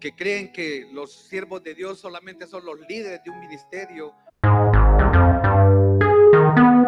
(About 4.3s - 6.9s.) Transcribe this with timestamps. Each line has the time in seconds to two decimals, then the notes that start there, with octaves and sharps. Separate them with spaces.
4.44 G#2
4.73 G#1
4.99 C2
5.13 F2
5.44 G2
6.01 G#4
6.33 D#3
6.57 B3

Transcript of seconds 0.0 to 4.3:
que creen que los siervos de Dios solamente son los líderes de un ministerio,